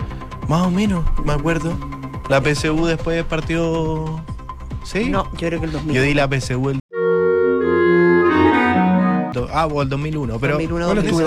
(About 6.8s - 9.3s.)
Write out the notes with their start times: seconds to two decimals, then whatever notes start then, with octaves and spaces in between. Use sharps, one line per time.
6.93 F3 F#4 A#4
7.15 F2
7.38 F2
7.60 F3 F4 G#4
7.84 F3
8.06 F2
8.23 F4
8.28 F#2 D#4 F#4
8.41 C#4
8.51 F#2 B3 D#4
8.74 F#3
8.92 A#3
8.96 D#3 G#3 B3
9.08 D#4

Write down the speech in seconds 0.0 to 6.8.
Más o menos, me acuerdo. La PSU después partió. ¿Sí? No, yo creo que el 2000. Yo di la PSU el.